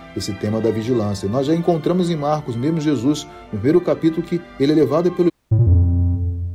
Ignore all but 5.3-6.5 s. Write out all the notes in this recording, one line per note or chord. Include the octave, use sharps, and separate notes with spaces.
A2
A#2
F2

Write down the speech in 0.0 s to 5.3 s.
esse tema da vigilância. Nós já encontramos em Marcos, mesmo Jesus, no primeiro capítulo, que ele é levado pelo